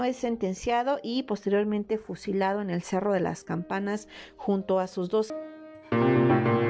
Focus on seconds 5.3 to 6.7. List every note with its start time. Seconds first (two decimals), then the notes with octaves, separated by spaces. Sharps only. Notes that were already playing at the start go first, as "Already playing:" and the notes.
Already playing: D#4
5.92 A#2
6.01 C3
6.16 A#2
6.30 A2
6.46 A#2